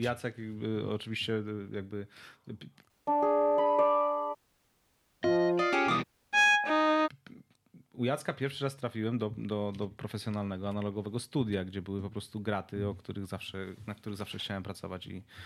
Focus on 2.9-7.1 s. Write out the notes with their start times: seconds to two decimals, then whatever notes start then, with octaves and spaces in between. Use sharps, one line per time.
3.07 D4
3.22 G#4
3.58 B5
3.79 D5
5.24 F3 F4 D#5
5.59 D5 D#5 F5
5.73 C#4 G4 G#4
5.88 B2 E3 G3 D6 D#6
6.34 G#5
6.67 D#4